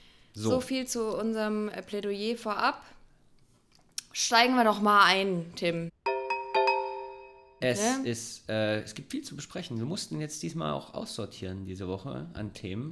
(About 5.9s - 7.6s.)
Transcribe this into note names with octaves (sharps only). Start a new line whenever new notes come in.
G4 C5 E5 A#5
A#5
G4 C5 E5 A5
A#5